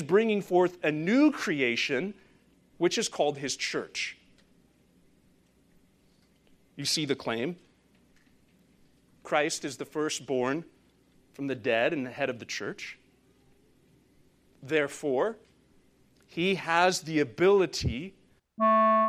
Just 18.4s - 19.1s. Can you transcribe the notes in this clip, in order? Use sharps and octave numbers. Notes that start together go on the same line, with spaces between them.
A3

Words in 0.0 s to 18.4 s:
bringing forth a new creation, which is called his church. You see the claim. Christ is the firstborn from the dead and the head of the church. Therefore, he has the ability